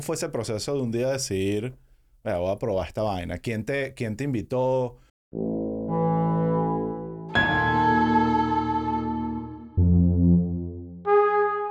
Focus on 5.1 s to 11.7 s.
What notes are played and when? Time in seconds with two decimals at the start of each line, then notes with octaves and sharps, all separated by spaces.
5.34 A1
5.87 E3
7.35 D#2 A#2 A#3 A4 G#5 G#6
9.77 F2
11.07 G#4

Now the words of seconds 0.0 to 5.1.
fue ese proceso de un día decir, "Mira, voy a probar esta vaina? ¿Quién te, quién te invitó?